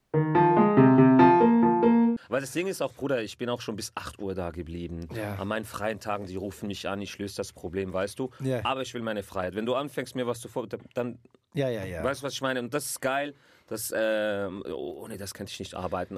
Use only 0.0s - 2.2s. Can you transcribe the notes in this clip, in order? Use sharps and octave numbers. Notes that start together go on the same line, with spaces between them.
D#3
F3
G#3
C3
C3
F3
A#3
F3
A#3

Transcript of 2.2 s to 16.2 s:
Weil das Ding ist auch, Bruder, ich bin auch schon bis 8 Uhr da geblieben. Ja. An meinen freien Tagen, die rufen mich an, ich löse das Problem, weißt du. Ja. Aber ich will meine Freiheit. Wenn du anfängst, mir was zu vor, dann, Ja, ja, ja. weißt du, was ich meine? Und das ist geil. Das, ähm, ohne das könnte ich nicht arbeiten.